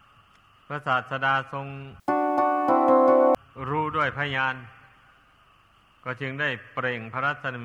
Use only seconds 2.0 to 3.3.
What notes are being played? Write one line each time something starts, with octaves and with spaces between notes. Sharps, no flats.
D4 F#4
D4 F#4
C4 E4
C4 E4
D4 F#4